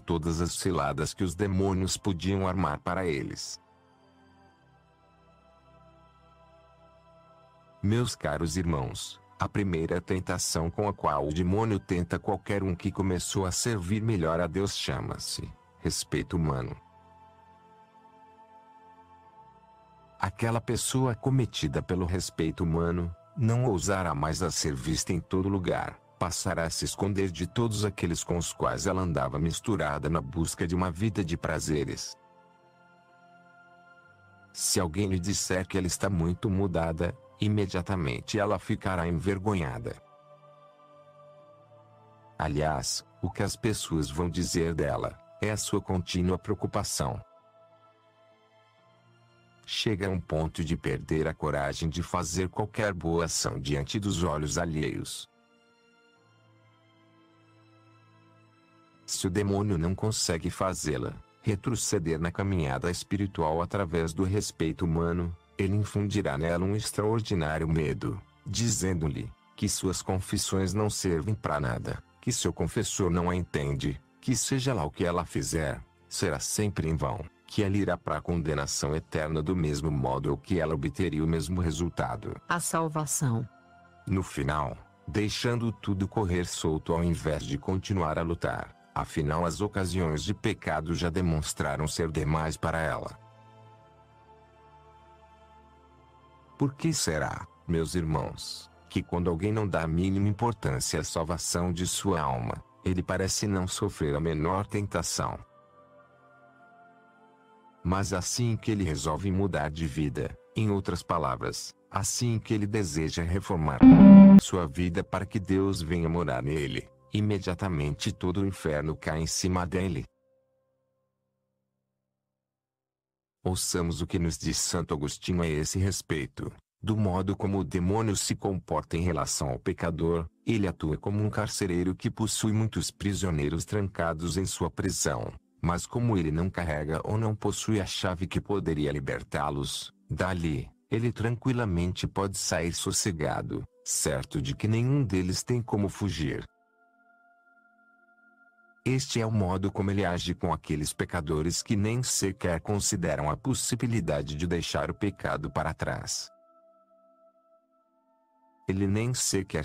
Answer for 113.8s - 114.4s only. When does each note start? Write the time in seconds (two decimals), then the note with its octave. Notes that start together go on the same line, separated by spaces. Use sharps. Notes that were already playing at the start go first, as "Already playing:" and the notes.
113.83 C4
113.91 E3
114.00 G3